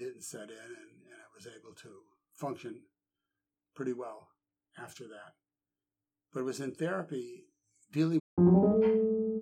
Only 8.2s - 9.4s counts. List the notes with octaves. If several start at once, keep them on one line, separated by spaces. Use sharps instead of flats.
F3
F#3
G3
G#3
A3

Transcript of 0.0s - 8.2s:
didn't set in, and, and I was able to function pretty well after that. But it was in therapy dealing